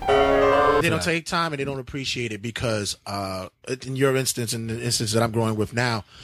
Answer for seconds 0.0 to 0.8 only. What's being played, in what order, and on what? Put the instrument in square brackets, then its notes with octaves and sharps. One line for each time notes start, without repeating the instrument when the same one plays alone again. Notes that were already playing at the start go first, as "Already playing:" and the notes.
[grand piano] G5
[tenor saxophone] C#3 [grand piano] E5 F#5
[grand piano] D#5 F5
C#5 D#5
C5 D5
[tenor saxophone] D3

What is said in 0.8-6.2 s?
they don't that. take time and they don't appreciate it because uh in your instance in the instance that I'm growing with now